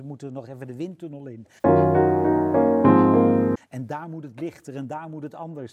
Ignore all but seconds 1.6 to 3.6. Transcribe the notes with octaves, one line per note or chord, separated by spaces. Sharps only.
F#2 D#3 F#3 C#4 F4
D#4 F#4
D#4 F#4
A#3 C#4
G#2 F3 G#3 C4
A#3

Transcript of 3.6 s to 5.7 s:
En daar moet het lichter en daar moet het anders.